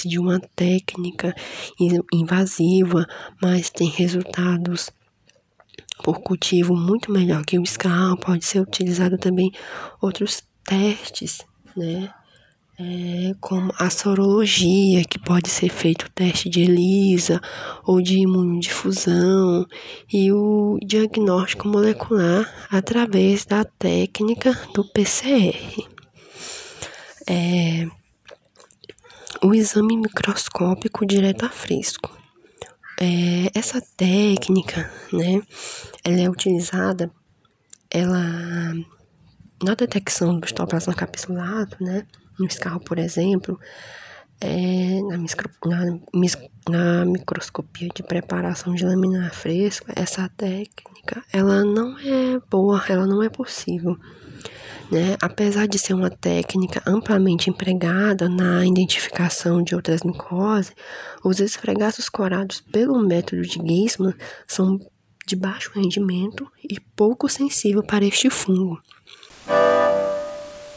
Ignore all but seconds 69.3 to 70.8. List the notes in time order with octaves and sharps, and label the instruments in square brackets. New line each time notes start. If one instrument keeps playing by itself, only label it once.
[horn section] G2 E3 B3 [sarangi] D5